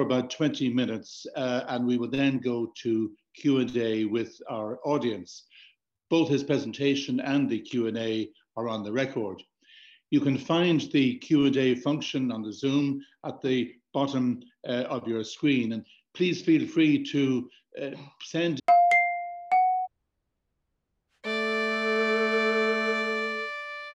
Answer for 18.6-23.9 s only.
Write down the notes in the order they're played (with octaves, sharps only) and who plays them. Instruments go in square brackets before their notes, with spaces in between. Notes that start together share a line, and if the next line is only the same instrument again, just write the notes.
[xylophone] F5
C7
F#5
[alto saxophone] A3 [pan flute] A4 [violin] D5